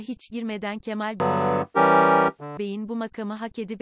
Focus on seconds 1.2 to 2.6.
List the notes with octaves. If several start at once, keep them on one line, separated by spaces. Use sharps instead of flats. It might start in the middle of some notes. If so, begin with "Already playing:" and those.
Already playing: G2 D3 F#3 B3
E3 G3 C#4 G4 A#4
D3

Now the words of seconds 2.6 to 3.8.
Bey'in bu makamı hak edip